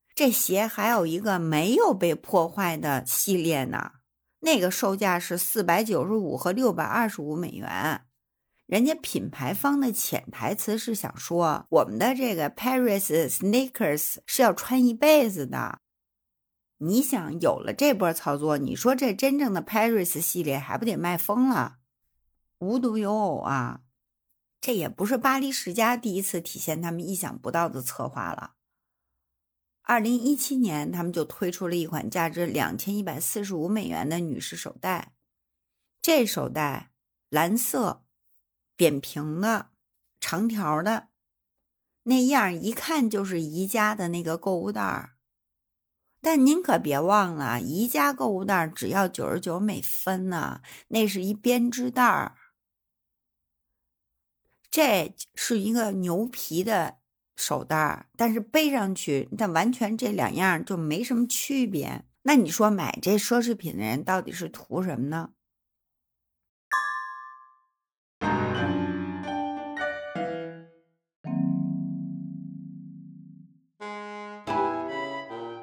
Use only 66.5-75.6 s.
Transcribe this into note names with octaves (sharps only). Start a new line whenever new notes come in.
C6 D6 G#6 A6
F1 G2 B2 G#3 A#5 G6
F#2 F3 D4 G6 F#7
D4 G5
D4
D5 F#5 F#6 A#6
E3 F5
D#3 E3 F#3 A#3 C4
G#3
E2 E4 G4 B4 G#5
C#3 B5
A#2 G5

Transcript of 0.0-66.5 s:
这鞋还有一个没有被破坏的系列呢，那个售价是四百九十五和六百二十五美元。人家品牌方的潜台词是想说，我们的这个 Paris Sneakers 是要穿一辈子的。你想，有了这波操作，你说这真正的 Paris 系列还不得卖疯了？无独有偶啊，这也不是巴黎世家第一次体现他们意想不到的策划了。二零一七年，他们就推出了一款价值两千一百四十五美元的女士手袋。这手袋蓝色，扁平的，长条的，那样一看就是宜家的那个购物袋儿。但您可别忘了，宜家购物袋只要九十九美分呢，那是一编织袋儿。这是一个牛皮的。手袋，但是背上去，但完全这两样就没什么区别。那你说买这奢侈品的人到底是图什么呢？